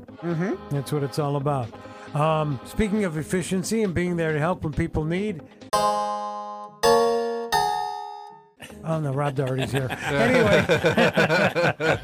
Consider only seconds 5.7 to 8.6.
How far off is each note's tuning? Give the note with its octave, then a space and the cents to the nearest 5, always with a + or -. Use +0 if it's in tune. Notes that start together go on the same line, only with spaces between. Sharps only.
G#3 +0 C5 +0
A#3 +0 C#5 +10 A5 -20
G#4 +0 F#5 +0 A5 +40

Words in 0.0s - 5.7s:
Mm-hmm. That's what it's all about. Um, speaking of efficiency and being there to help when people need,